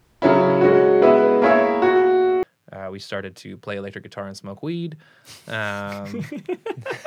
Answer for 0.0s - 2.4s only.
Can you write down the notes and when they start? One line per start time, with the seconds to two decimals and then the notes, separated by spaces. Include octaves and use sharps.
0.22 C#3 F#3 C#4 E4
0.61 G#3 C#4 F#4
1.01 G#3 B3 E4 B4 E5
1.42 A#3 E4 G#4 C#5 E5
1.82 F#4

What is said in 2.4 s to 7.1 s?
Uh, we started to play electric guitar and smoke weed. Um,